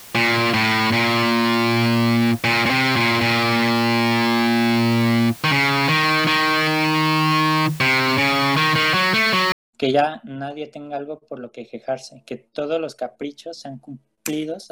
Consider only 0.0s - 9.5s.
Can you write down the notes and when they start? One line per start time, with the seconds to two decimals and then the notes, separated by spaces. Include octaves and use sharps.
0.15 A#2
0.54 A2
0.92 A#2
2.44 A#2
2.66 A#2
2.70 C3
2.96 A#2
3.21 A#2
5.44 D#3
5.51 C#3
5.88 D#3
6.27 D#3
7.80 C3
8.18 C#3
8.57 D#3
8.75 D#3
8.94 F#3
9.14 A3
9.33 F#3